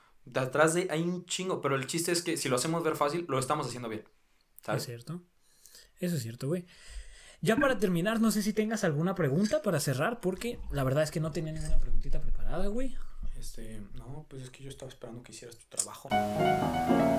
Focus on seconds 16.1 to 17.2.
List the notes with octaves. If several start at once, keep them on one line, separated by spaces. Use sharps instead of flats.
G#2 F#5
D#3 F#3 F5
F#5
E2
F#5
C#3 F3 A#3 C#4 F5
E5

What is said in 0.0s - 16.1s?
Detrás de hay un chingo, pero el chiste es que si lo hacemos ver fácil, lo estamos haciendo bien. ¿sabes? Es cierto. Eso es cierto, güey. Ya para terminar, no sé si tengas alguna pregunta para cerrar, porque la verdad es que no tenía ninguna preguntita preparada, güey. Este, no, pues es que yo estaba esperando que hicieras tu trabajo.